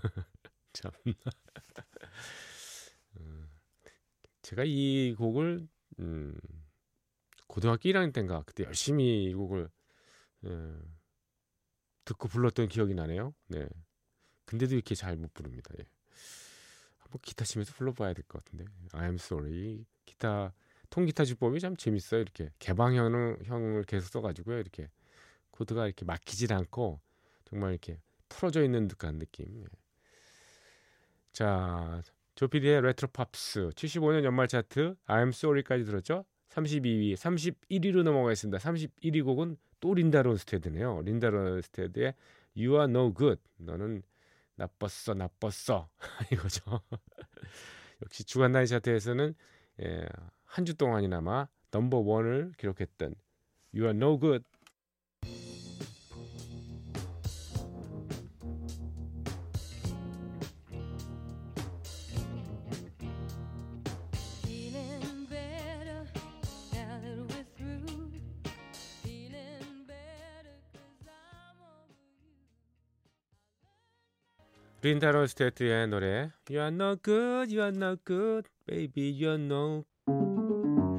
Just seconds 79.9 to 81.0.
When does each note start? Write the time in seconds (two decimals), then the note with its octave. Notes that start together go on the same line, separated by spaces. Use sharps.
80.07 C#3
80.20 G3
80.36 A3
80.49 G#3
80.63 D3
80.77 F#2